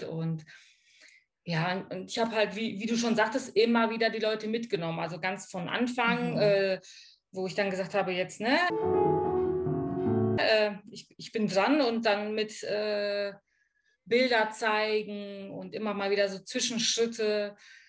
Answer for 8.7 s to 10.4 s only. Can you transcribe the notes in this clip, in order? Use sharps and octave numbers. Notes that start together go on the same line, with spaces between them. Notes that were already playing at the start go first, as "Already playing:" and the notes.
Already playing: E3 A4
F#2 F#4
G#4
E3
E2 F#4
E3
C#3
F#3
A2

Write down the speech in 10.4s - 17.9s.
äh, ich, ich bin dran und dann mit äh, Bilder zeigen und immer mal wieder so Zwischenschritte